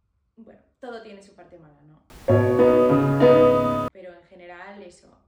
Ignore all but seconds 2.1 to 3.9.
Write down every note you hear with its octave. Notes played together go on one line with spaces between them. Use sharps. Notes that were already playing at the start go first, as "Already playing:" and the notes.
B2 C#5
B3 D#4
C#3
B3 D#4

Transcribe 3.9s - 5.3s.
Pero en general eso.